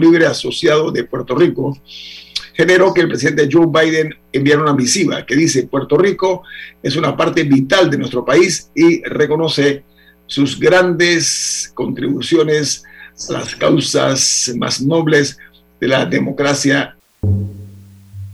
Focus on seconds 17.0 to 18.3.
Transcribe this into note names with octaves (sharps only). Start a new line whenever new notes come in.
G2